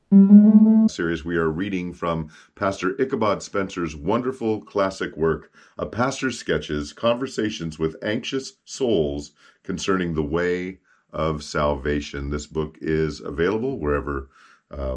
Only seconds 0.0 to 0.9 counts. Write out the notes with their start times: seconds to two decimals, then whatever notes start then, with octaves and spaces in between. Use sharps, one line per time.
0.12 G3
0.29 G#3
0.44 G#3
0.47 A3
0.65 A3